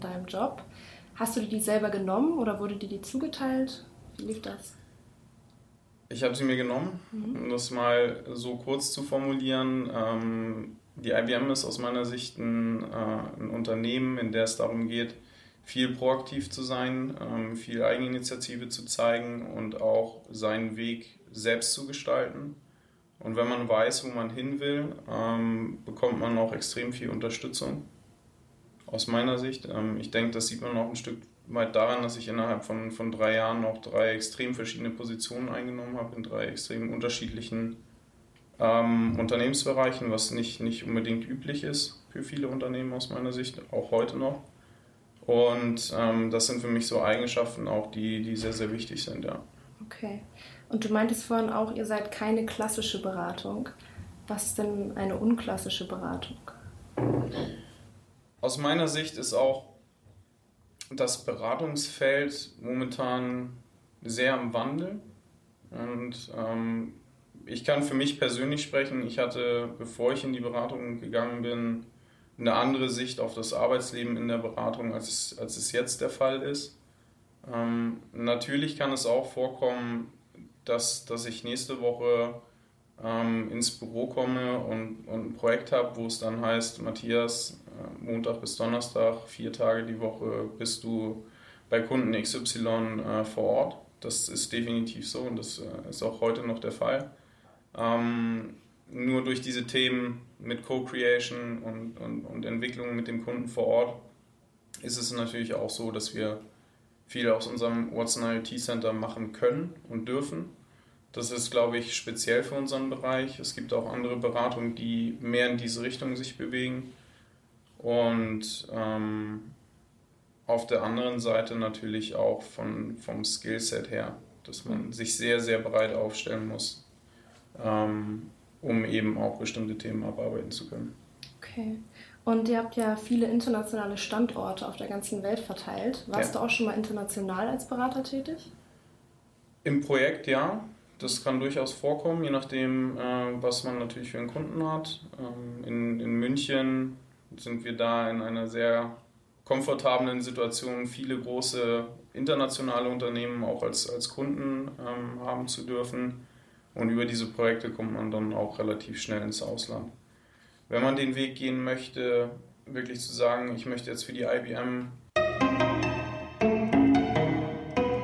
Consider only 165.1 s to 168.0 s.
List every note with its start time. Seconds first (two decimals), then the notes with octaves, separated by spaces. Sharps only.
165.16 D#5
165.41 C4
165.60 D#4
165.83 A5
166.41 A3
166.73 A1
166.95 F#5
167.16 D#3
167.77 B3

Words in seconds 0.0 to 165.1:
deinem Job. Hast du dir die selber genommen oder wurde dir die zugeteilt? Wie lief das? Ich habe sie mir genommen, mhm. um das mal so kurz zu formulieren. Ähm, die IBM ist aus meiner Sicht ein, äh, ein, Unternehmen, in der es darum geht, viel proaktiv zu sein, ähm, viel Eigeninitiative zu zeigen und auch seinen Weg selbst zu gestalten. Und wenn man weiß, wo man hin will, ähm, bekommt man auch extrem viel Unterstützung. Aus meiner Sicht. Ähm, ich denke, das sieht man auch ein Stück weit daran, dass ich innerhalb von, von drei Jahren noch drei extrem verschiedene Positionen eingenommen habe in drei extrem unterschiedlichen ähm, Unternehmensbereichen, was nicht, nicht unbedingt üblich ist für viele Unternehmen aus meiner Sicht, auch heute noch. Und ähm, das sind für mich so Eigenschaften auch, die, die sehr, sehr wichtig sind, ja. Okay. Und du meintest vorhin auch, ihr seid keine klassische Beratung. Was ist denn eine unklassische Beratung? Aus meiner Sicht ist auch das Beratungsfeld momentan sehr am Wandel. Und ähm, ich kann für mich persönlich sprechen. Ich hatte, bevor ich in die Beratung gegangen bin, eine andere Sicht auf das Arbeitsleben in der Beratung, als es, als es jetzt der Fall ist. Ähm, natürlich kann es auch vorkommen, dass, dass ich nächste Woche ähm, ins Büro komme und, und ein Projekt habe, wo es dann heißt, Matthias, äh, Montag bis Donnerstag, vier Tage die Woche bist du bei Kunden XY äh, vor Ort. Das ist definitiv so und das äh, ist auch heute noch der Fall. Ähm, nur durch diese Themen mit Co-Creation und, und, und Entwicklung mit dem Kunden vor Ort ist es natürlich auch so, dass wir viel aus unserem Watson IoT Center machen können und dürfen das ist, glaube ich, speziell für unseren Bereich. Es gibt auch andere Beratungen, die mehr in diese Richtung sich bewegen. Und ähm, auf der anderen Seite natürlich auch von, vom Skillset her, dass man sich sehr, sehr breit aufstellen muss, ähm, um eben auch bestimmte Themen abarbeiten zu können. Okay. Und ihr habt ja viele internationale Standorte auf der ganzen Welt verteilt. Warst ja. du auch schon mal international als Berater tätig? Im Projekt ja. Das kann durchaus vorkommen, je nachdem, äh, was man natürlich für einen Kunden hat. Ähm, in, in München sind wir da in einer sehr komfortablen Situation, viele große internationale Unternehmen auch als, als Kunden ähm, haben zu dürfen. Und über diese Projekte kommt man dann auch relativ schnell ins Ausland. Wenn man den Weg gehen möchte, wirklich zu sagen, ich möchte jetzt für die IBM